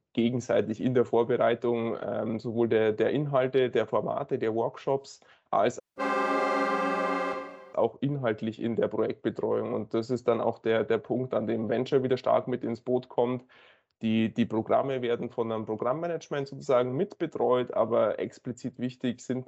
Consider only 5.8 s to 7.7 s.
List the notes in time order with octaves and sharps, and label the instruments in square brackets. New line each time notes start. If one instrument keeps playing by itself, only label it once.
[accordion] F#3 G#3 C#4 G4 C5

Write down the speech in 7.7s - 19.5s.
auch inhaltlich in der Projektbetreuung. Und das ist dann auch der, der Punkt, an dem Venture wieder stark mit ins Boot kommt, die, die Programme werden von einem Programmmanagement sozusagen mitbetreut, aber explizit wichtig sind